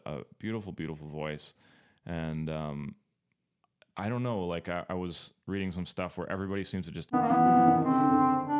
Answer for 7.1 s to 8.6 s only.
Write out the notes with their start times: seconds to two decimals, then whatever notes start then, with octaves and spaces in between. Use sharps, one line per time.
7.13 D#3 B3
7.22 A#3
7.30 E3 B3
7.46 F3
7.57 E3
7.67 D#3
7.77 D#3 C4
7.88 C#3
8.00 D3
8.11 D3
8.43 D4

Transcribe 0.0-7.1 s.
a beautiful, beautiful voice, and um, I don't know, like I, I was reading some stuff where everybody seems to just